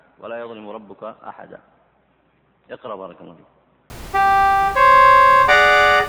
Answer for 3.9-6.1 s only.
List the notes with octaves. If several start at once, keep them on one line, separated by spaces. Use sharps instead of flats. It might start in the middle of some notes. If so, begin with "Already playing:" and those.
G4
C5 C#5
G#4 D5 F#5 A#5 D6